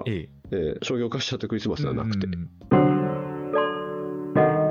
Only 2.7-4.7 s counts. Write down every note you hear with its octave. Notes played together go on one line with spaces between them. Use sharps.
D3 F#3 A4 C5 F#5 C6
A4 D5 A5 C6
D#3 F#4 A4 D#5 F#5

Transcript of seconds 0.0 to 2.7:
ええ。えー商業化しちゃったクリスマスではなくてう。ん